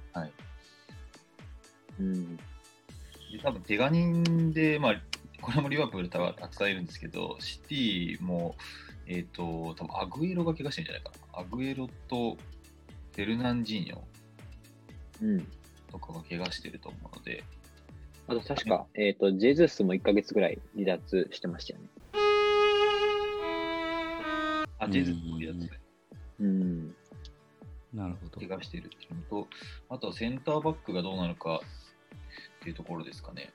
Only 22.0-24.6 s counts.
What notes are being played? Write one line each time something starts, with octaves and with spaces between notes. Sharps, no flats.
G#4
E4
D#4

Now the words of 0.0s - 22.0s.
はい。うん。で多分、怪我人で、まあ、これもリバプールたたくさんいるんですけど、シティも、えっ、と、多分アグエロが怪我してるんじゃないかな。アグエロとフェルナンジーニョうん。とかが怪我してると思うので、あと確か、えっ、と、ジェズスも1ヶ月ぐらい離脱してましたよね。